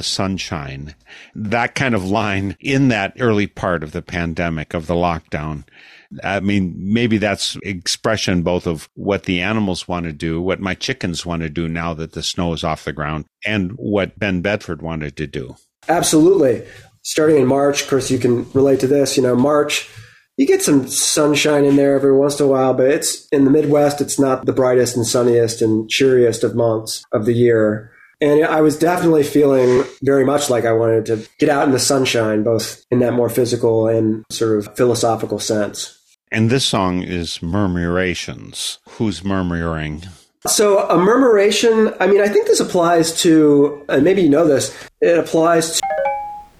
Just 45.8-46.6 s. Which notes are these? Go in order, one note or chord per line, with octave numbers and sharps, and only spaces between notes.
G5
D#5
C#5
G#5